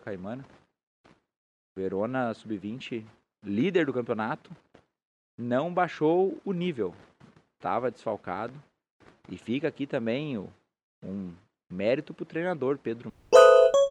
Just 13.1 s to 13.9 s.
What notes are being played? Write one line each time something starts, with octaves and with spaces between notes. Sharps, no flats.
A4 B4 C5 E5 D#6 F#6
C#5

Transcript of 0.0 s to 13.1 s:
Caimana. Verona Sub-20, líder do campeonato, não baixou o nível estava desfalcado. E fica aqui também o, um mérito para o treinador Pedro